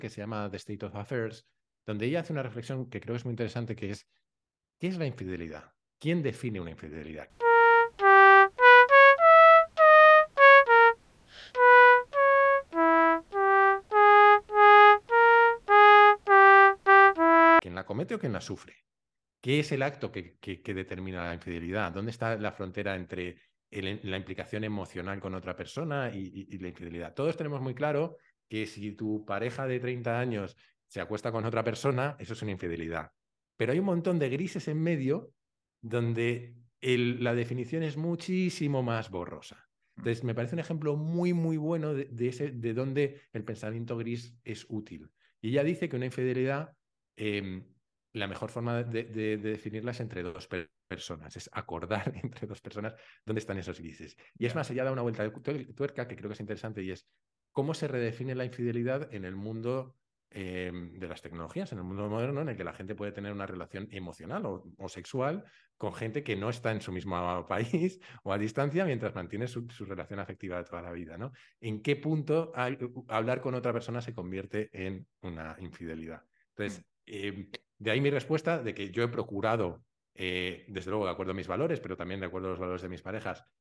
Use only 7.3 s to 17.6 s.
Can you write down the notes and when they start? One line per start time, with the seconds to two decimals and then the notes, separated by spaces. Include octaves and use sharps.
7.43 A#4
8.02 G4
8.61 B4
8.91 C#5
9.20 E5
9.79 D#5
10.39 C#5
10.68 A#4
11.57 B4
12.16 C#5
12.75 E4
13.34 G4
13.93 G#4
14.51 G#4
15.12 A#4
15.70 G#4
16.29 G4
16.88 G4
17.18 E4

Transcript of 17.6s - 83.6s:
¿Quién la comete o quién la sufre? ¿Qué es el acto que, determina la infidelidad? ¿Dónde está la frontera entre la implicación emocional con otra persona y, la infidelidad? Todos tenemos muy claro que si tu pareja de 30 años se acuesta con otra persona, eso es una infidelidad. Pero hay un montón de grises en medio donde la definición es muchísimo más borrosa. Entonces, me parece un ejemplo muy, muy bueno de, ese, de dónde el pensamiento gris es útil. Y ella dice que una infidelidad, em, la mejor forma de, definirla es entre dos personas, es acordar entre dos personas dónde están esos grises. Y es más, ella da una vuelta de tuerca que creo que es interesante y es cómo se redefine la infidelidad en el mundo em, de las tecnologías, en el mundo moderno, en el que la gente puede tener una relación emocional o, sexual con gente que no está en su mismo país o a distancia mientras mantiene su, relación afectiva de toda la vida. ¿no? ¿En qué punto hablar con otra persona se convierte en una infidelidad? Entonces, mm. em, de ahí mi respuesta de que yo he procurado, eh, desde luego de acuerdo a mis valores, pero también de acuerdo a los valores de mis parejas,